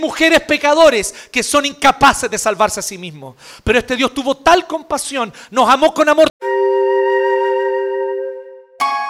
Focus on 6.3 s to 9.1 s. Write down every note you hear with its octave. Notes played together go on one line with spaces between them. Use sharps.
G4 C5 A#5
F5 G#5 C#6